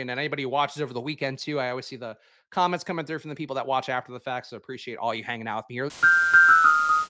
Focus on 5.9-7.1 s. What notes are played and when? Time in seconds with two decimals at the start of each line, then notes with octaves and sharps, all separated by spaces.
6.03 F6 G6
6.34 F6 G6
6.49 E6 F#6
6.64 D#6 F6
6.89 D#6